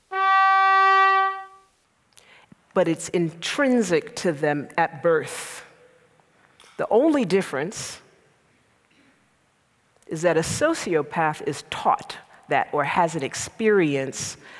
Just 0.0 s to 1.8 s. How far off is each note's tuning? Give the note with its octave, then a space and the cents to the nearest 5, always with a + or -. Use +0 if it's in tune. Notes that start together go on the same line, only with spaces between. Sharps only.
G4 -25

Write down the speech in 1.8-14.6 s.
but it's intrinsic to them at birth. The only difference is that a sociopath is taught that or has an experience